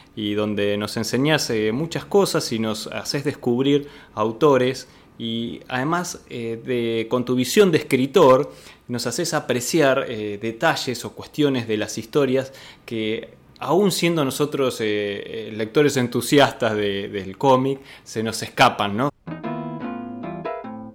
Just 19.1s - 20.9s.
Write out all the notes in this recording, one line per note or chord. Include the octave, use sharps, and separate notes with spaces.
E2 D#4
D#3 A#3 B3 E4 F4
A2 B3 C#4 F4
E2 G3 E4 F4
G#4 A#4 B4 E5 F5
A2 C4